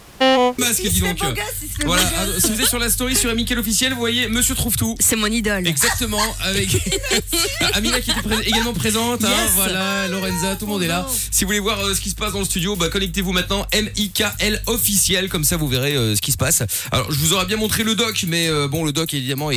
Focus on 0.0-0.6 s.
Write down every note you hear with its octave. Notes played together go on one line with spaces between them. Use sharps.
C4
B3